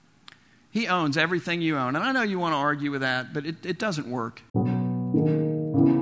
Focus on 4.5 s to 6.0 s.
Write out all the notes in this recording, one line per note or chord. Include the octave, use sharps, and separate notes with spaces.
B2 F#3 B3
D#3 A#3 D#4 G#4
C#3 E3 B3